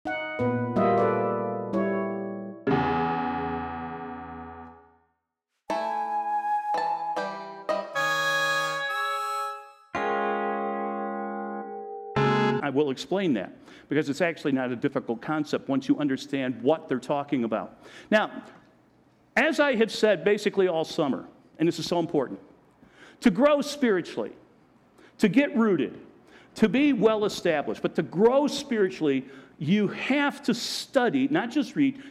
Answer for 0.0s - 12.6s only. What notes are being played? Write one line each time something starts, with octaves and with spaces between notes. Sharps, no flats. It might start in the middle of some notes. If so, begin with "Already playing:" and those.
D#4 F#5
A#2 B3 B4
F#3 G3 A#3 F4 D#5 E5
A4 B4 D5
G3 E4 C#5
E2 C#3
A3 E4 A4 G#5
E3 A5
E3 G3 G4
G3 E4 D#5
D#3 C#5 G#5 D#6
G#4 E6
G#3 C#4 F4 G#4 A#4 G5
C#3 G#3 A#3 C4 F#4 A4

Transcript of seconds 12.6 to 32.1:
I will explain that because it's actually not a difficult concept once you understand what they're talking about. Now, as I have said basically all summer, and this is so important, to grow spiritually, to get rooted, to be well established, but to grow spiritually, you have to study, not just read,